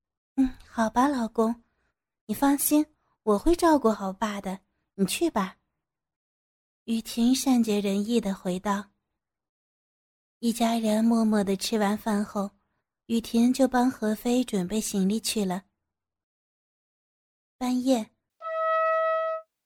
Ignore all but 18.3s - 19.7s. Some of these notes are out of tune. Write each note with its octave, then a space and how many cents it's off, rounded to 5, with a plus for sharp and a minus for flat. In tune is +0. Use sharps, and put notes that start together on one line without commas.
E5 -35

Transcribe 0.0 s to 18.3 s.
“嗯，好吧，老公，你放心，我会照顾好爸的。”你去吧。”雨婷善解人意的回道。一家人默默的吃完饭后，雨婷就帮何飞准备行李去了。半夜，